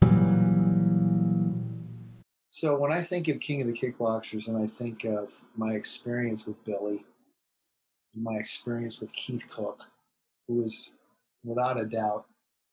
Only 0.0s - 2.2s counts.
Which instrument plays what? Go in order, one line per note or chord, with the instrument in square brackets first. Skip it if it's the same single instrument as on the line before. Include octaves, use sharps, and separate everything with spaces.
[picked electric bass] A#2 E3 F#3 G3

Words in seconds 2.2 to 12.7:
So when I think of King of the Kickboxers, and I think of my experience with Billy, my experience with Keith Cook, who is without a doubt